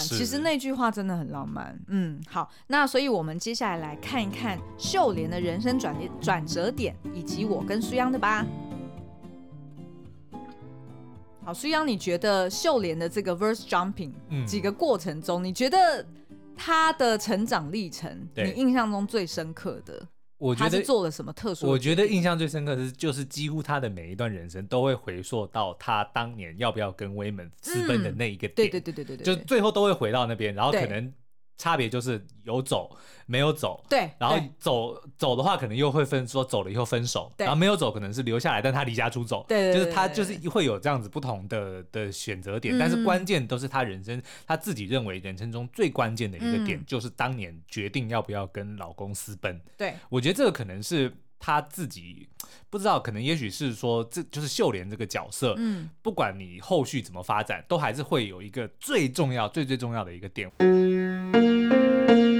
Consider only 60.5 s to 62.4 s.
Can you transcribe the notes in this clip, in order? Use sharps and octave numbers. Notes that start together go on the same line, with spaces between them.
F#3
A#3
C4
A#3